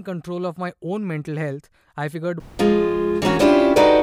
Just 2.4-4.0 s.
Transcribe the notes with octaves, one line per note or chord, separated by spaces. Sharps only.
F3 G#3 F4
E3 G3 A#3 C#4 F#4
B3 C#4 D4 E4 F4 G4
D#4 F#4 G4 A4 B4 D5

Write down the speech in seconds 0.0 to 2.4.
control of my own mental health, I figured